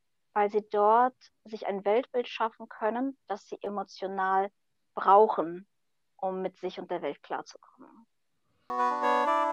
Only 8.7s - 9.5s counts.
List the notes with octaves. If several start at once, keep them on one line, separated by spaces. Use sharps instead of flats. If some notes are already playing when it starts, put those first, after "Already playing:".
Already playing: B3 F#4
B4
D4
C#5
E4 D5